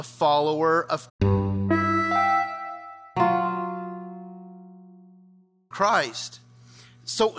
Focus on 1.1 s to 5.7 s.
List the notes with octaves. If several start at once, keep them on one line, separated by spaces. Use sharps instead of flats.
G2
E4 E5
F5 G5
F#3 F4